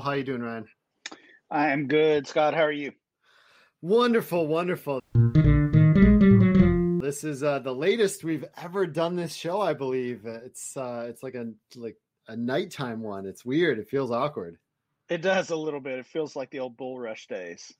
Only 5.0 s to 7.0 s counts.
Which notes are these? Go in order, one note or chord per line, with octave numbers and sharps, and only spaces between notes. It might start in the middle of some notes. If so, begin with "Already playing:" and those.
A#2
D#3
A#1 D3
A2 D#3
G3
A#1 G#3
G3
A2
F#3
F#3
F1 F3